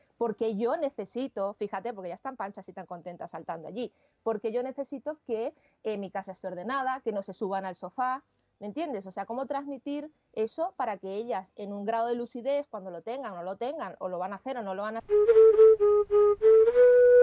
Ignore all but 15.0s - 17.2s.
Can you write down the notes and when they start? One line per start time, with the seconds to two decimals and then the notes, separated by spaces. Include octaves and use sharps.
15.10 G#4
15.27 A#4
15.34 A4
15.53 G#4
15.57 A4
15.79 G#4
16.10 G#4
16.42 A4
16.65 A#4
16.73 B4